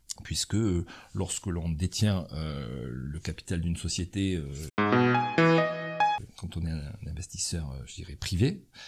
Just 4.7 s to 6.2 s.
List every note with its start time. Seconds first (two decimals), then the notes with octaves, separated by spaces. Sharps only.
4.78 G#2
4.92 B2
5.14 G#5
5.38 E3
5.58 D#5
6.00 G#5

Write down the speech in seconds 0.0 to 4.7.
puisque euh, lorsque l'on détient euh, le capital d'une société, euh,